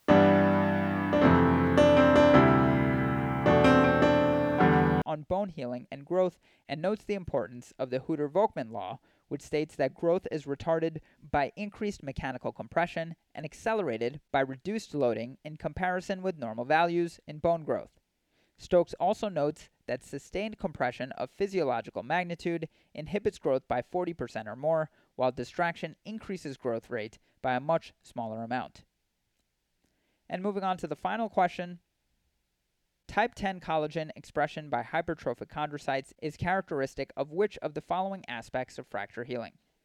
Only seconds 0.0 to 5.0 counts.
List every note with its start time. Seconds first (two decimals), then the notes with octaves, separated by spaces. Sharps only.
0.08 G2 E3 G3 B3 D4
1.13 D4
1.21 F2 C3 E3 A3 C4
1.77 D4
1.97 C4
2.16 D4
2.33 D2 C3 G3 E4
3.46 E2 B2 A3 D4
3.64 C4
3.84 C4
4.02 D4
4.58 E2 D3 G3 B3